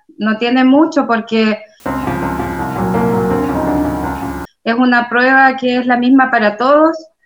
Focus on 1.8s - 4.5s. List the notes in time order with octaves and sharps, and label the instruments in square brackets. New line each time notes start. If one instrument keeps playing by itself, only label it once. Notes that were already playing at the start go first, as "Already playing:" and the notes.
[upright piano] C#2 C4
C#3 F3
C#2
C#3 F3
C2
A#2 F#3
C2 A#3
A#2 F#3
D2 C4
C#4
C#3 F3
D#4
D2 D4
C#3 F3
C#2
C#3 F3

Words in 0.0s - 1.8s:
no tiene mucho porque